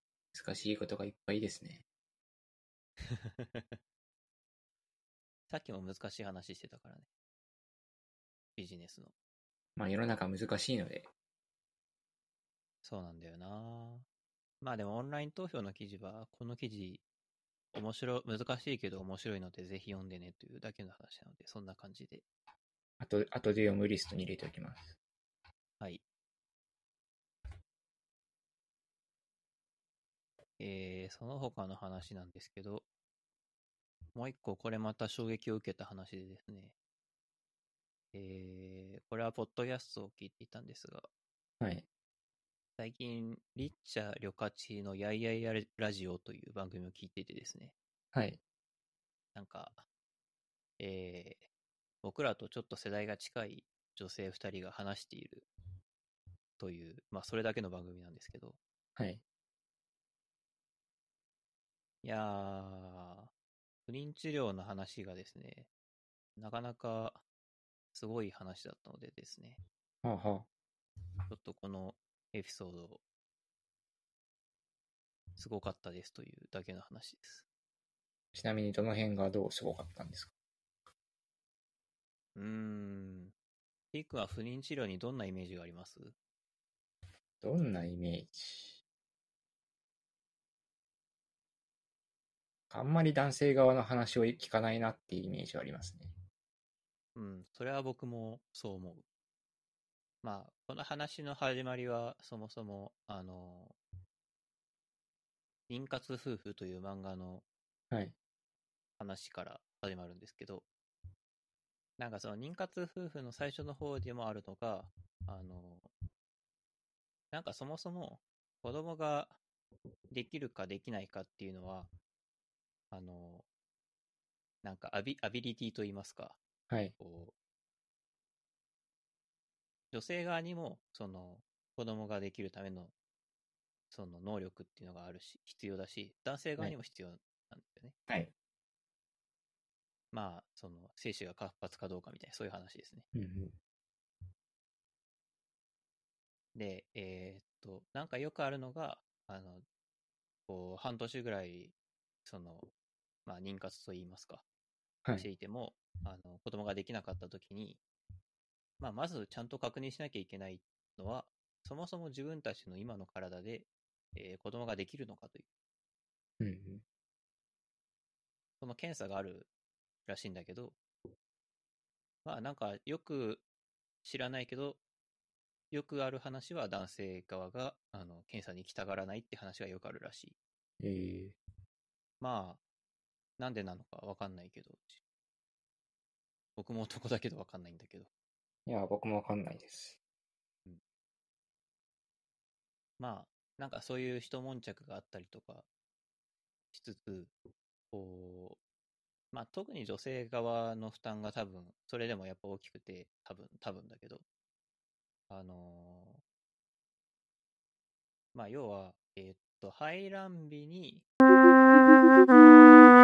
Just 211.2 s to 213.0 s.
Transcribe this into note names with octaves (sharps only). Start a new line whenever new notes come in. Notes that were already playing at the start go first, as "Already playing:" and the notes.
Already playing: C4
F#4
F4
D4
D#4
E4
F#4
C4
B3 D#4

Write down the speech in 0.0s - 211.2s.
難しいことがいっぱいですね。さっきも難しい話してたからね。ビジネスの。まあ世の中難しいので、そうなんだよなまあでもオンライン投票の記事は、この記事、面白、難しいけど面白いのでぜひ読んでねというだけの話なので、そんな感じで。あと、あとで読むリストに入れておきます。はい。えー、その他の話なんですけど、もう一個これまた衝撃を受けた話でですね、えー、これはポッドキャストを聞いていたんですが、はい。最近、リッチャー・リョカチのやいやいやラジオという番組を聞いていてですね、はい。なんか、えー、僕らとちょっと世代が近い女性二人が話しているという、まあそれだけの番組なんですけど、はい。いやー、不妊治療の話がですね、なかなかすごい話だったのでですね、はあはあ。ちょっとこのエピソード、すごかったですというだけの話です。ちなみにどの辺がどうすごかったんですか？うーん。ティックは不妊治療にどんなイメージがあります？どんなイメージ？あんまり男性側の話を聞かないなっていうイメージはありますね。うん、それは僕もそう思う。まあ、この話の始まりは、そもそも、あの、妊活夫婦という漫画のはい。話から始まるんですけど、なんかその妊活夫婦の最初の方でもあるのが、あの、なんかそもそも子供ができるかできないかっていうのは、あの、なんかアビアビリティと言いますか、はい。こう、女性側にも、その、子供ができるための、その能力っていうのがあるし、必要だし、男性側にも必要なんですよね。はい。まあ、その、精子が活発かどうかみたいな、そういう話ですね。うんうん。で、えーっと、なんかよくあるのが、あの、こう、半年ぐらい、その、まあ、妊活と言いますか、はい。していても、あの、子供ができなかった時に、まあ、まずちゃんと確認しなきゃいけないのは、そもそも自分たちの今の体で、えー子供ができるのかという、うんうん。その検査があるらしいんだけど、まあなんかよく知らないけど、よくある話は男性側があの検査に行きたがらないって話がよくあるらしい。ええ。まあ、なんでなのかわかんないけど、僕も男だけどわかんないんだけど、いや、僕もわかんないです。まあ、なんかそういう一悶着があったりとかしつつ、こう、まあ特に女性側の負担が多分、それでもやっぱ大きくて、多分、多分だけど、あのーまあ要は、えーっと、排卵日に、